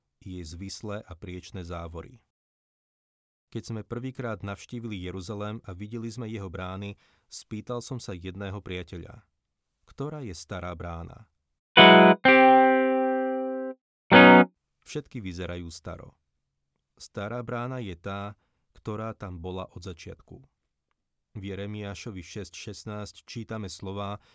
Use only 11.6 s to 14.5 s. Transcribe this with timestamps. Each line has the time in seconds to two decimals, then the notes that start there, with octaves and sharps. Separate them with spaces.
11.77 F#3 G#3 E4 F#4 B4
12.25 C4 G4
14.12 F#3 G3 B3 C#4 D#4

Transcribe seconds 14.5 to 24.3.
Všetky vyzerajú staro. Stará brána je tá, ktorá tam bola od začiatku. V Jeremiášovi 6.16 čítame slová,